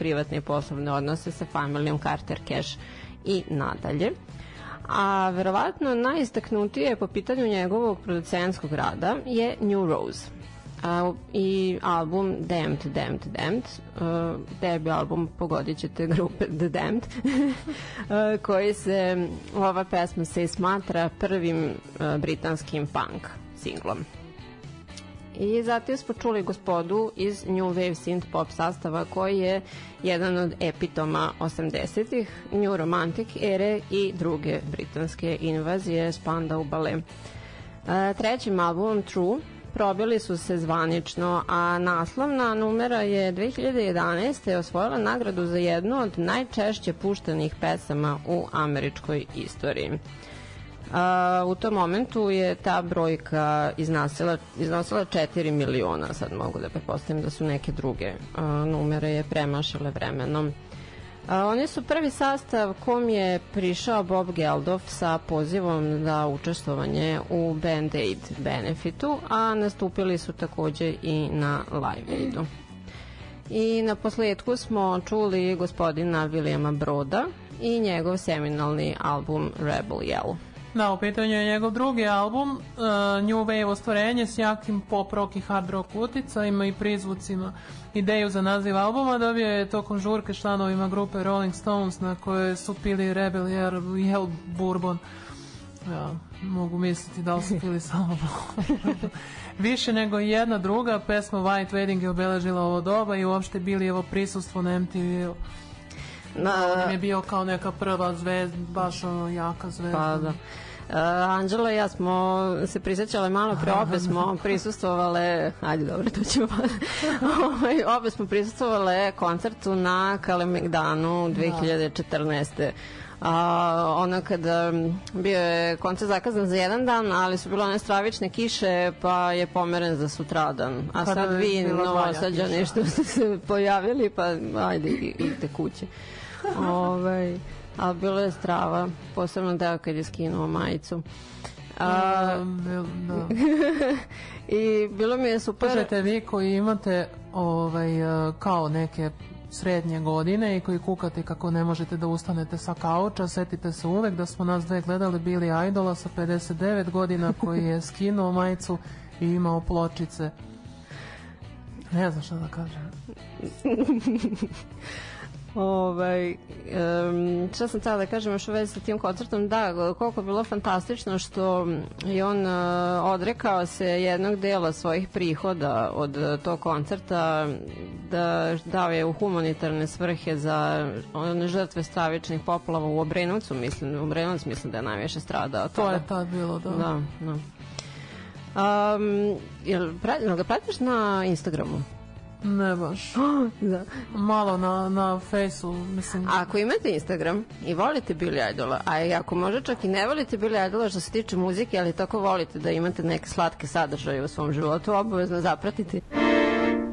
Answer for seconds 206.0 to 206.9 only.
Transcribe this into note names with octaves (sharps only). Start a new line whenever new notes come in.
A#3 D4 E4 F4 A4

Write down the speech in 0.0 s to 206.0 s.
privatne i poslovne odnose sa familijom Carter Cash i nadalje. A verovatno najistaknutije po pitanju njegovog producentskog rada je New Rose. A, I album Damned, Damned, Damned, uh, debi album, pogodit ćete grupe The Damned, uh, koji se, ova pesma se smatra prvim uh, britanskim punk singlom. I zatim smo čuli gospodu iz New Wave synth pop sastava koji je jedan od epitoma 80-ih, New Romantic ere i druge britanske invazije Spandau Ballet. E, trećim albumom True probili su se zvanično, a naslovna numera je 2011. osvojila nagradu za jednu od najčešće puštenih pesama u američkoj istoriji. A, u tom momentu je ta brojka iznosila, iznosila 4 miliona, sad mogu da pretpostavim da su neke druge a, numere je premašale vremenom. A, oni su prvi sastav kom je prišao Bob Geldof sa pozivom za učestvovanje u Band Aid benefitu, a nastupili su takođe i na Live Aidu. I na posledku smo čuli gospodina Vilijama Broda i njegov seminalni album Rebel Yell. Da, u pitanju je njegov drugi album, uh, New Wave ostvarenje s jakim pop rock i hard rock uticajima i prizvucima. Ideju za naziv albuma dobio je tokom žurke članovima grupe Rolling Stones na koje su pili Rebel Yell, Yell Bourbon. Ja, mogu misliti da li su pili samo Više nego jedna druga, pesma White Wedding je obeležila ovo doba i uopšte bili evo prisustvo na MTV-u. Na, je bio kao neka prva zvezda, baš ono jaka zvezda. Pa da. Uh, Anđela i ja smo se prisjećale malo pre, obe smo prisustvovale, ajde dobro, to ćemo Ovaj, obe smo prisustvovale koncertu na Kalemegdanu 2014 a, ono kada bio je koncert zakazan za jedan dan, ali su bilo one stravične kiše, pa je pomeren za sutradan. A sad vi, novosađani, što ste se pojavili, pa ajde, idite kuće. ovaj, ali bilo je strava, posebno deo kad je skinuo majicu. A, da. I bilo mi je super. Slušajte, vi koji imate ovaj, e, kao neke srednje godine i koji kukate kako ne možete da ustanete sa kauča, setite se uvek da smo nas dve gledali bili Idola sa 59 godina koji je skinuo majicu i imao pločice. Ne znam šta da kažem. Ovaj, um, šta sam tada da kažem još u vezi sa tim koncertom, da, koliko je bilo fantastično što je on uh, odrekao se jednog dela svojih prihoda od uh, tog koncerta, da dao je u humanitarne svrhe za one žrtve stravičnih poplava u Obrenovcu, mislim, u Obrenovcu mislim da je najviše stradao. To je tad bilo, da. Da, da. Um, jel, pra- jel ga pratiš na Instagramu? Ne baš. da. Malo na, na fejsu, mislim. Ako imate Instagram i volite Billy Idola, a i ako možda čak i ne volite Billy Idola što se tiče muzike, ali tako volite da imate neke slatke sadržaje u svom životu, obavezno zapratite